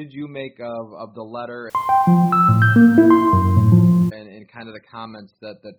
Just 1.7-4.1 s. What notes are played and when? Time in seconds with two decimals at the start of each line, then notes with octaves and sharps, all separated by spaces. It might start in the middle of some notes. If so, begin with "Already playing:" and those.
1.75 C6
1.89 G5
2.07 F3
2.32 E6
2.49 A2
2.62 G6
2.76 A#3
2.98 E4
3.10 C6
3.33 F#2
3.57 A2
3.72 F3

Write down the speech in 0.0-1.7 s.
did you make of, of the letter